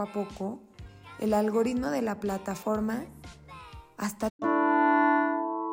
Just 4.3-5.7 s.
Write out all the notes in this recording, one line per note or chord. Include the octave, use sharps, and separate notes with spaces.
A3 D4 E4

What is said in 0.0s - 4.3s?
a poco, el algoritmo de la plataforma hasta